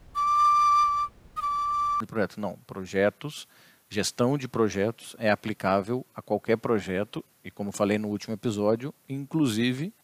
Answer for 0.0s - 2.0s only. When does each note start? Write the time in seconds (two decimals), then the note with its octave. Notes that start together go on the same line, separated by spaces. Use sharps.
0.15 D6
1.37 D#6
1.42 D6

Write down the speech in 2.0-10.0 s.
de projetos. Não, projetos, gestão de projetos é aplicável a qualquer projeto e, como falei no último episódio, inclusive